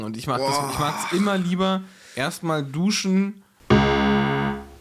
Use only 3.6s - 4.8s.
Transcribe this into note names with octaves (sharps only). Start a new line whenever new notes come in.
C#2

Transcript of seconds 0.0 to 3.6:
Und ich mag Boah. das, ich mag's immer lieber erstmal duschen